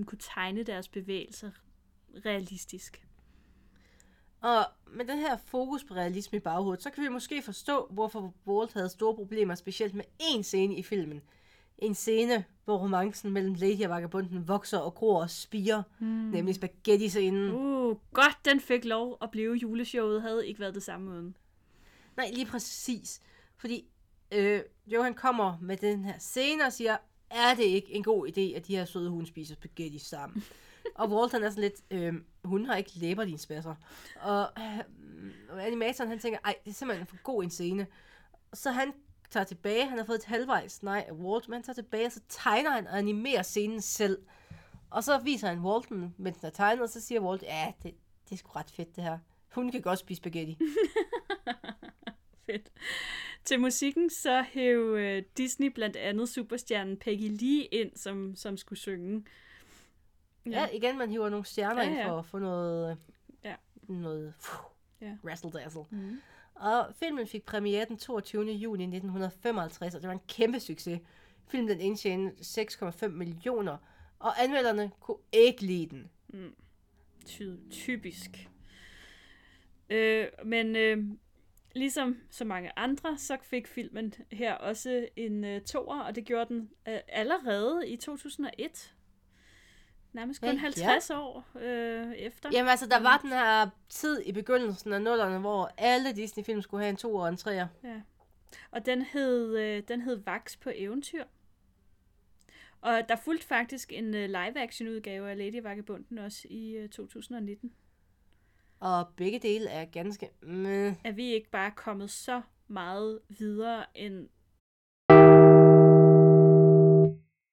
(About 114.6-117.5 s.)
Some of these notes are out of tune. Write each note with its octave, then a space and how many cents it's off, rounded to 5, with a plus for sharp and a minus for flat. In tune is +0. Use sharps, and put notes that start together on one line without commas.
D#3 +30 G4 +0 E5 +0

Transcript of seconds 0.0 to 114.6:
kunne tegne deres bevægelser realistisk. Og med den her fokus på realisme i baghovedet, så kan vi måske forstå, hvorfor Walt havde store problemer, specielt med én scene i filmen. En scene, hvor romancen mellem Lady og Vagabunden vokser og gror og spiger, mm. nemlig spaghetti-scenen. Uh, godt den fik lov at blive juleshowet, havde ikke været det samme uden. Nej, lige præcis. Fordi øh, Johan kommer med den her scene og siger, er det ikke en god idé, at de her søde hunde spiser spaghetti sammen? og Walt han er sådan lidt, øh, hun har ikke læber, din spasser. Og, øh, og animatoren han tænker, ej, det er simpelthen en for god en scene. Så han tager tilbage, han har fået et halvvejs nej af Walt, men han tager tilbage, og så tegner han og animerer scenen selv. Og så viser han Walten, mens den er tegnet, og så siger Walt, ja, det, det er sgu ret fedt det her. Hun kan godt spise spaghetti. Fedt. Til musikken så hæv øh, Disney blandt andet superstjernen Peggy Lee ind, som, som skulle synge. Ja, igen, man hiver nogle stjerner Ja, ja, ja. ind ja. for at få noget, Ja. noget fuh, Ja. razzle dazzle. Mhm. Mm. Og filmen fik premiere den 22. juni 1955, og det var en kæmpe succes. Filmen den indtjente 6,5 millioner, og anmelderne kunne ikke lide den. Ty- typisk. Øh, men øh, ligesom så mange andre, så fik filmen her også en øh, toer, og det gjorde den øh, allerede i 2001. Nærmest kun Ja, 50 år øh, efter. Jamen altså, der var den her tid i begyndelsen af nullerne, hvor alle Disney-film skulle have en 2 og en 3'er. Ja. Og den hed, øh, den hed Vaks på eventyr. Og der fulgte faktisk en øh, live-action udgave af Lady Vagabunden også i øh, 2019. Og begge dele er ganske... Meh. Er vi ikke bare kommet så meget videre end